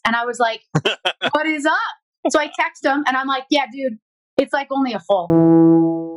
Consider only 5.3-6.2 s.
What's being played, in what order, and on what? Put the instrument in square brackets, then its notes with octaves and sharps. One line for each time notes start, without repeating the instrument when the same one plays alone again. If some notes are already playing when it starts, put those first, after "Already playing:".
Already playing: [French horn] E3